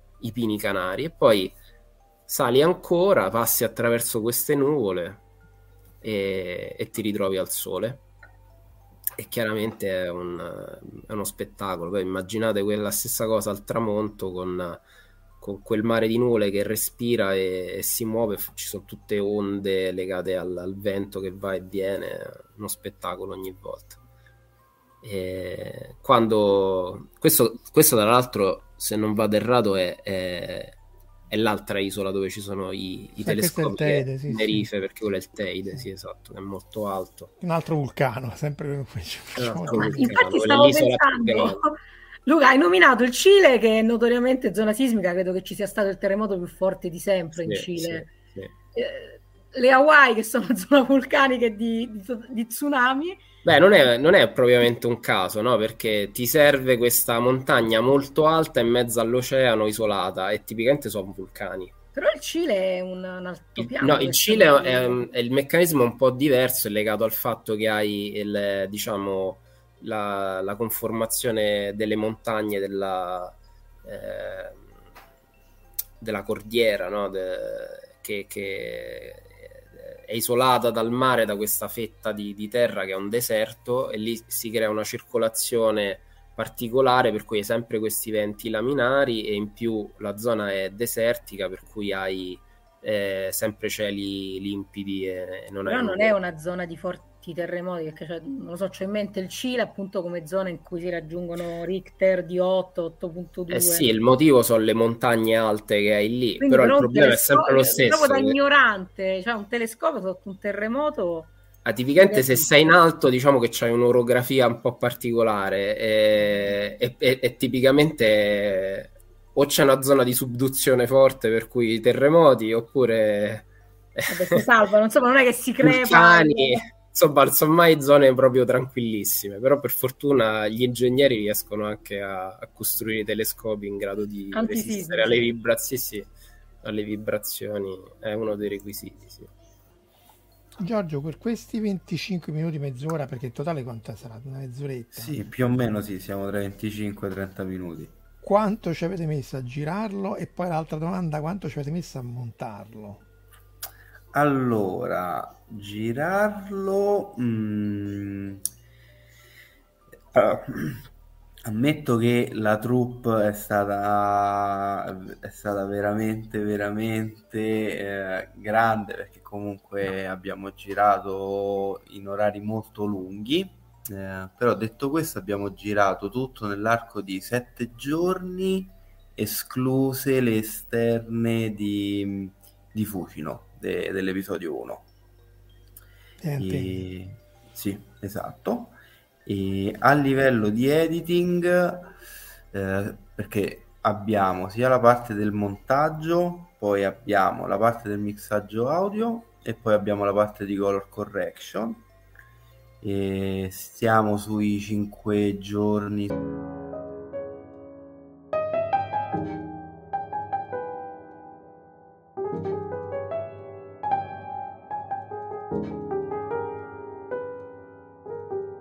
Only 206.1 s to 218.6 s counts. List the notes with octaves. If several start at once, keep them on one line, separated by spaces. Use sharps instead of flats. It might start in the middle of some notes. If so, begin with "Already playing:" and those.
Already playing: E2 C#3 G#3 C#4 B4
D#5
C#5
D#5
E5
G5
G#5
E2 D#3 G3 G5
G5
G#5
G5
B4
G4
G#4
G2 E3 G3 A#4
G4
G#4
B4
C#5
E5
G#5
G5
G#5
G5
G#4
G#4
E2 C#3 G#3 D#4 A#4
G#4
G4
G#4
A#4
B4
G#4
A#4
G4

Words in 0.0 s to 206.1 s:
i pini canari. E poi sali ancora, passi attraverso queste nuvole e, e ti ritrovi al sole. E chiaramente è, un, è uno spettacolo. Poi immaginate quella stessa cosa al tramonto con con quel mare di nuvole che respira e, e si muove, ci sono tutte onde legate al, al, vento che va e viene, uno spettacolo ogni volta. E quando questo, questo, tra l'altro, se non vado errato, è, è, è l'altra isola dove ci sono i, i telescopi Teide, sì, Tenerife, sì. perché quello è il Teide, sì, esatto, è molto alto. Un altro vulcano, sempre Un altro vulcano, Infatti stavo pensando Luca, hai nominato il Cile, che è notoriamente zona sismica, credo che ci sia stato il terremoto più forte di sempre in Cile. Sì, sì. Eh, le Hawaii, che sono zona vulcaniche di, di, di tsunami. Beh, non è, non è, propriamente un caso, no? Perché ti serve questa montagna molto alta in mezzo all'oceano, isolata, e tipicamente sono vulcani. Però il Cile è un, un altopiano. No, il Cile è, è, il meccanismo un po' diverso, è legato al fatto che hai il, diciamo, la, la conformazione delle montagne della, eh, della cordiera, no? De, che, che, è isolata dal mare da questa fetta di, di, terra che è un deserto e lì si crea una circolazione particolare per cui hai sempre questi venti laminari e in più la zona è desertica per cui hai eh, sempre cieli limpidi e non Però non è una zona di forte forti terremoti, perché cioè, non lo so, c'ho in mente il Cile appunto come zona in cui si raggiungono Richter di 8, 8.2. Eh sì, il motivo sono le montagne alte che hai lì, Quindi, però, però il problema è sempre lo stesso. Proprio da che... ignorante, cioè un telescopio sotto un terremoto... Ah, tipicamente se sei in alto diciamo che c'hai un'orografia un po' particolare e, e, e, e tipicamente o c'è una zona di subduzione forte per cui terremoti oppure... Vabbè, si salvano, insomma non è che si crepa... Vulcani insomma, mai zone proprio tranquillissime, però per fortuna gli ingegneri riescono anche a, a costruire telescopi in grado di resistere alle vibrazioni, sì, alle vibrazioni, è uno dei requisiti, sì. Giorgio, per questi 25 minuti, mezz'ora, perché in totale quanto sarà? Una mezz'oretta? Sì, più o meno sì, siamo tra 25 e 30 minuti. Quanto ci avete messo a girarlo? E poi l'altra domanda, quanto ci avete messo a montarlo? Allora, girarlo... Mm, allora, ammetto che la troupe è stata, è stata veramente, veramente eh, grande perché comunque abbiamo girato in orari molto lunghi. Eh, però detto questo abbiamo girato tutto nell'arco di sette giorni escluse le esterne di, di Fucino de, dell'episodio 1. E, sì, esatto. E a livello di editing, eh, perché abbiamo sia la parte del montaggio, poi abbiamo la parte del mixaggio audio e poi abbiamo la parte di color correction. E stiamo sui 5 giorni,